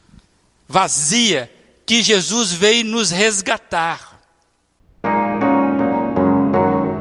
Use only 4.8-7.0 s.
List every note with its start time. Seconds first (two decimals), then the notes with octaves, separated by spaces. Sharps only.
5.04 A#2 G#3 A#3 D#4 G#4
5.41 A#2 G#3 C#4 D#4 F#4
5.79 A#2 F#3 A#3 D#4
6.16 F#2 C#3 F#3 G#3 C#4
6.53 F#2 D#3 F#3 D#4 F#4